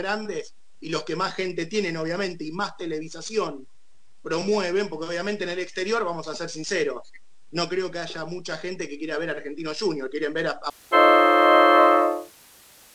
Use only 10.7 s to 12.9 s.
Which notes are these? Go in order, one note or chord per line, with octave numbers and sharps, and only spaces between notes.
D#4 F4 A4 C5 C#5 D#5